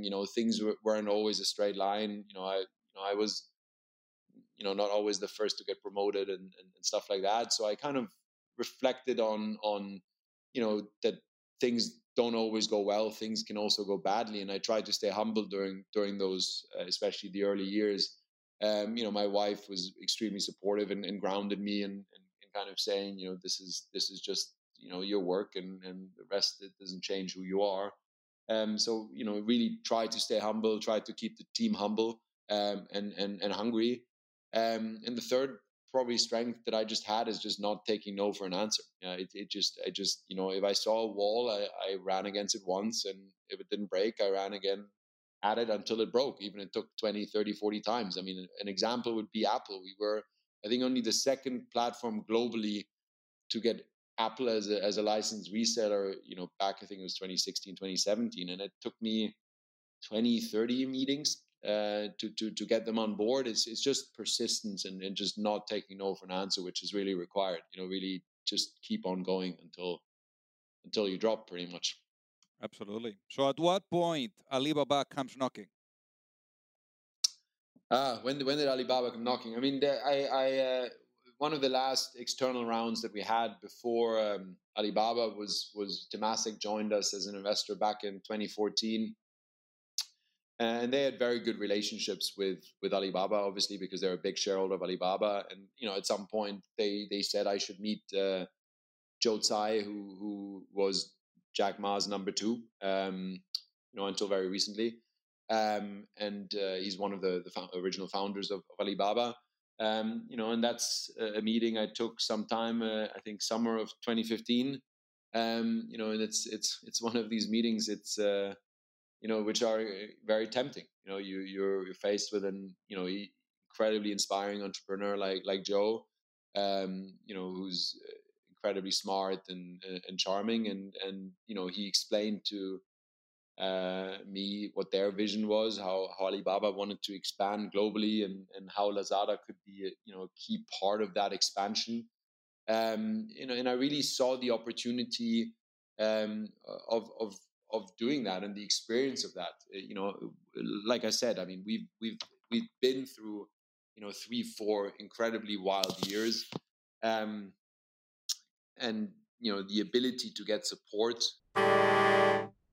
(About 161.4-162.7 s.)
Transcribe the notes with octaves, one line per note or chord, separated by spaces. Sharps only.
A2 D3 G3 G#3